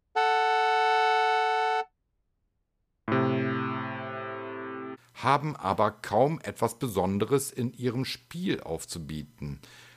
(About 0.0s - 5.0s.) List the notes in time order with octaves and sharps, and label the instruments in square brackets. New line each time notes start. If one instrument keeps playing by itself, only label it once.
[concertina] A4 F#5
[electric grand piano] A2 C3